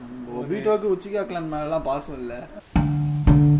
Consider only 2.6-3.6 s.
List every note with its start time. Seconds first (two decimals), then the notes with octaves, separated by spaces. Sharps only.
2.76 D3
3.27 D3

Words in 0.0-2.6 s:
ஒபிட்டோக்கு உச்சிகா கிளான் மேலாம் பாசம் இல்லை.